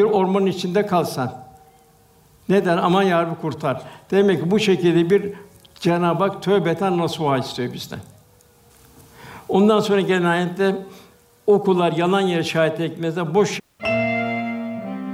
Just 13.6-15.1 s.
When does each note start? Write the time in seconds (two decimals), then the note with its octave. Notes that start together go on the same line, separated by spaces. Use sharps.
13.83 A#2 A#3 E5 F5 E7
14.79 G3 C4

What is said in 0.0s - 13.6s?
bir ormanın içinde kalsan neden? Aman ya Rabbi kurtar. Demek ki bu şekilde bir Cenab-ı Hak tövbeten nasuha istiyor bizden. Ondan sonra gelen ayette o yalan yere şahit etmezler, boş